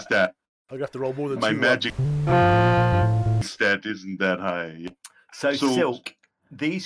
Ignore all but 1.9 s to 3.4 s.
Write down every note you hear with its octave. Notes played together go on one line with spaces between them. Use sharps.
C3
D3
C3 F3
G2
A2
A#2
A#2
G2
A2
A2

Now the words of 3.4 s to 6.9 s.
ones. stat isn't that high. So, So- Silk, these